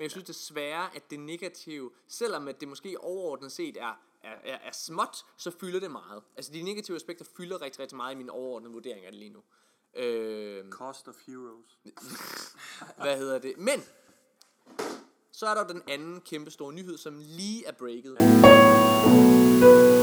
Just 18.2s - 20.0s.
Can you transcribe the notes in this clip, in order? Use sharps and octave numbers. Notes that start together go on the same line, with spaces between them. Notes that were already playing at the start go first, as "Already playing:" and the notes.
Already playing: A2 F#3 B3
C#5
B2 F#3 A3
B4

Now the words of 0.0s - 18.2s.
jeg synes desværre, at det negative, selvom at det måske overordnet set er, er, er, er småt, så fylder det meget. Altså de negative aspekter fylder rigtig, rigtig meget i min overordnede vurdering af det lige nu. Øh, Cost of Heroes. hvad hedder det? Men, så er der den anden kæmpe store nyhed, som lige er breaket, Ja.